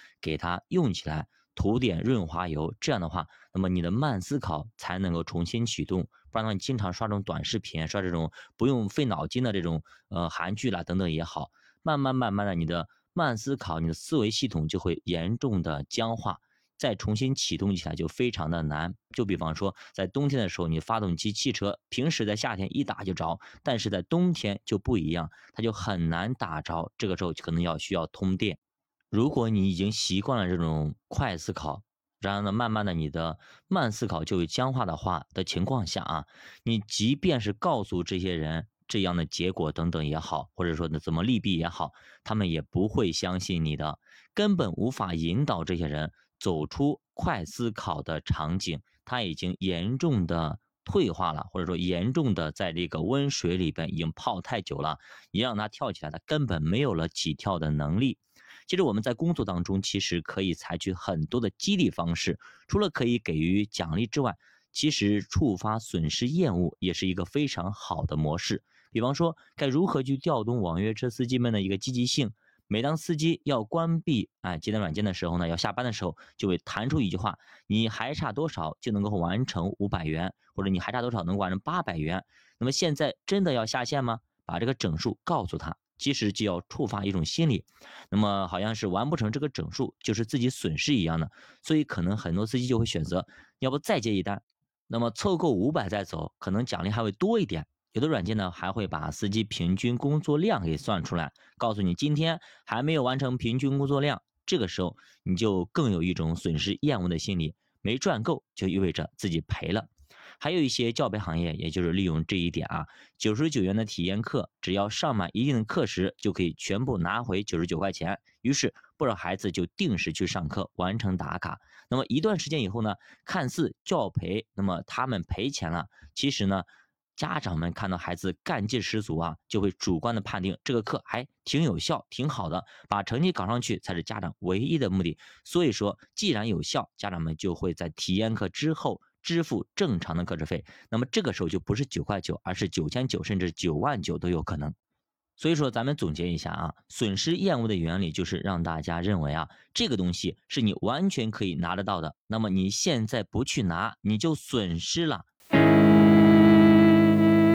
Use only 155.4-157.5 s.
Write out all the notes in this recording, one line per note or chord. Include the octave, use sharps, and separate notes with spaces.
G#2 D#3 G#3 C#4 E4
E4